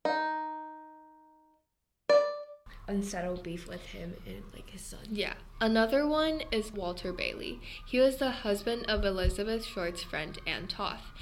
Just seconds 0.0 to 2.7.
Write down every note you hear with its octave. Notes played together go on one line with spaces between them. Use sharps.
D#4
D5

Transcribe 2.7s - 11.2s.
unsettled beef with him and like his son. Yeah. Another one is Walter Bailey. He was the husband of Elizabeth Short's friend Ann Toth.